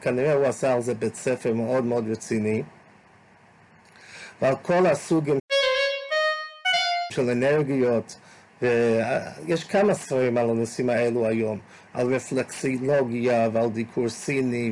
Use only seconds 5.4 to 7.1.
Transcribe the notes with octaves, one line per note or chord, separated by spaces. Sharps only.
C#5
C5
C#5
D#5
F#5
F5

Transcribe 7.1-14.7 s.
של אנרגיות, ויש כמה ספרים על הנושאים האלו היום, על רפלקסילוגיה ועל דיקור סיני